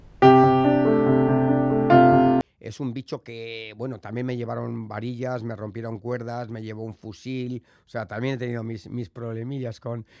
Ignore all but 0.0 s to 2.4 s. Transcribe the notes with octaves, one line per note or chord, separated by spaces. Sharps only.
C3 G4
C3
D4
A3
C3
C3
D4
A3
C3 F4
C3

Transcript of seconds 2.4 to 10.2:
es un bicho que, bueno, también me llevaron varillas, me rompieron cuerdas, me llevó un fusil, o sea, también he tenido mis, mis problemillas con,